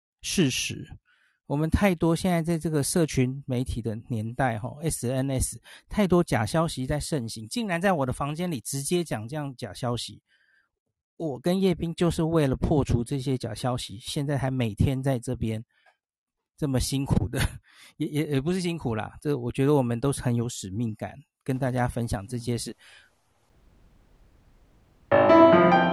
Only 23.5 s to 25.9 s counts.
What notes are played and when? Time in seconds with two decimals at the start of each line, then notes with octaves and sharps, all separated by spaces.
25.11 G#1
25.29 E4
25.52 F3
25.72 G5